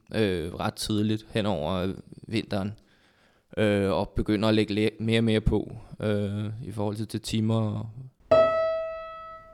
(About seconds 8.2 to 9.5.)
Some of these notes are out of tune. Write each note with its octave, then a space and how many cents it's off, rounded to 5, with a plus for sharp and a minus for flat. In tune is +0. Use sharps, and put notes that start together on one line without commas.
E5 -30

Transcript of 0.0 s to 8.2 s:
øh, ret tidligt hen over vinteren, øh, og begynder at lægge læ- mere og mere på øh, i forhold til, til timer og,